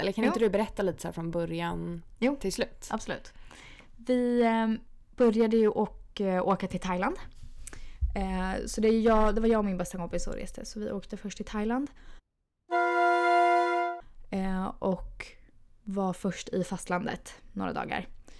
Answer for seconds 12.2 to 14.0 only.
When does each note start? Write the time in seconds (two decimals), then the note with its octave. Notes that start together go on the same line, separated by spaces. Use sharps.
12.71 F4 B4 F5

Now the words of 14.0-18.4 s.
eh, och var först i fastlandet några dagar.